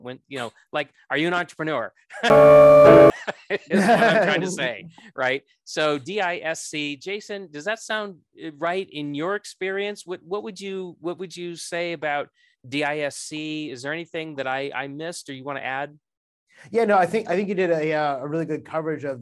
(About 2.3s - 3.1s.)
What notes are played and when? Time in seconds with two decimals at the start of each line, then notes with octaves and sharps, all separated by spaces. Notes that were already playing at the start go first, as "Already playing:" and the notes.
Already playing: D3 A3 C#4 D5
2.84 C#3 E3 A3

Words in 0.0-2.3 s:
When you know, like, are you an entrepreneur?